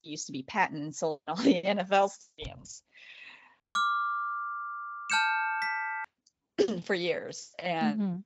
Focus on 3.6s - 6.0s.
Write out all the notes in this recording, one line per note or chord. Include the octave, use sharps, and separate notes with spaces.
D6 F6
A5 F6 G6 C#7 E7
B6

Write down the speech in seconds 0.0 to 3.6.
used to be patent and sold in all the nfl stadiums